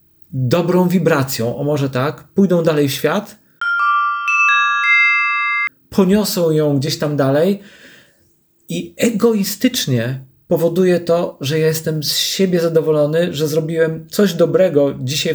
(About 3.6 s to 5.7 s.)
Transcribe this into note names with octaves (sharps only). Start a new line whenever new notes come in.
F6
D6
E7
G#6
C7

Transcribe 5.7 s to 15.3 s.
poniosą ją gdzieś tam dalej i egoistycznie powoduje to, że ja jestem z siebie zadowolony, że zrobiłem coś dobrego dzisiaj